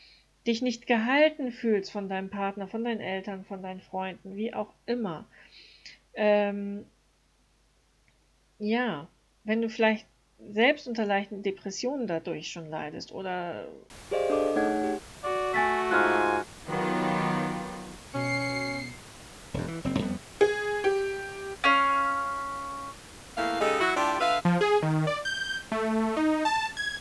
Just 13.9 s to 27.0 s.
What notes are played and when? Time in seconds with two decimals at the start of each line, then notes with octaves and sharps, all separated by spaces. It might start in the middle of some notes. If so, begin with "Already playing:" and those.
14.11 G4 G#4 C5 D5 D#5 F5
14.30 D4 A4 D#5 D6
14.56 A3 D#4 G#4 C#5 F#5 G#6
14.83 G4
15.24 F#4 D5
15.54 A3 G#5 A6 B6
15.91 G#2 F4 G#5 F6 F#6
16.67 D#3 F#3 B3 F4 G4
18.14 B2 C#4 C7 C#7
19.54 E1 F#2
19.68 E3
19.84 F#1 C4
19.99 F2 G3 B3
20.41 G#4
20.84 G4
21.64 C#4 F5
23.37 E2 A3 A#3 E4 F5
23.60 C#3 G#3 D#4 G4 A4
23.80 F#3 E4 F#4
23.96 A2 D4 F4 G4
24.20 D3 B4 E5 F5
24.45 F3
24.61 G#4
24.83 D#3
25.07 D5
25.25 G6
25.72 A3
26.17 D#4
26.45 A5
26.77 G#6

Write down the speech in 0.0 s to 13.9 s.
dich nicht gehalten fühlst von deinem Partner, von deinen Eltern, von deinen Freunden, wie auch immer. Ähm, ja, wenn du vielleicht selbst unter leichten Depressionen dadurch schon leidest oder